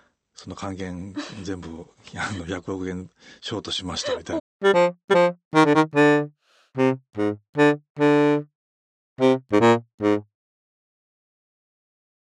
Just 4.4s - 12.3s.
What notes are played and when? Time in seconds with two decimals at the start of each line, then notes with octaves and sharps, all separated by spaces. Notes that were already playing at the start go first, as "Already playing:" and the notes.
4.64 G3
4.74 F3
5.10 G3
5.14 F3
5.55 D#3
5.65 D3
5.75 D#3
5.95 D3
6.77 C3
7.17 G#2
7.58 D3
7.99 D3
9.21 C3
9.52 G#2
9.61 A#2
10.02 G#2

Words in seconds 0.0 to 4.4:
その還元全部 あの100億円ショートしましたみたいな。